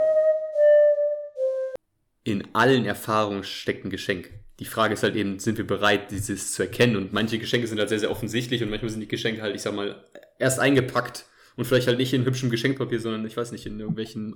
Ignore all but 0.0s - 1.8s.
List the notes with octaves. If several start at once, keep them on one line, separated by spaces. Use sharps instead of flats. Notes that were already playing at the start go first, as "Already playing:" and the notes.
Already playing: D#5
D5
C5